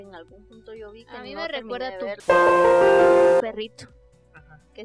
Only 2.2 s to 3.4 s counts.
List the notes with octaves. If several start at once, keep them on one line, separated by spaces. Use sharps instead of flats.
F3 C5
C5
A#4
G4
F4